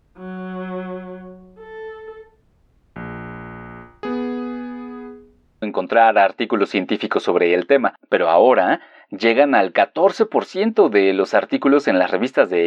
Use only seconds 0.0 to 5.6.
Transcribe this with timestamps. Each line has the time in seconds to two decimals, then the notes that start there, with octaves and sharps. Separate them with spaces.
0.18 F#3
1.60 A4
2.96 A#1
4.03 B3 G#4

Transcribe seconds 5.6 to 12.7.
encontrar artículos científicos sobre el tema, pero ahora llegan al 14% de los artículos en las revistas de